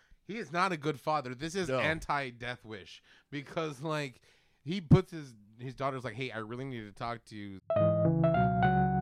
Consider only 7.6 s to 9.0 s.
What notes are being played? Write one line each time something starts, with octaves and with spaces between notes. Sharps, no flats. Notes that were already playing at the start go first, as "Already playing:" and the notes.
E5
G#2 E3 D#5
C#2 C#3 E3
E5
C#2 B2 F#3 F5
C#2 C#3 F#3 F#5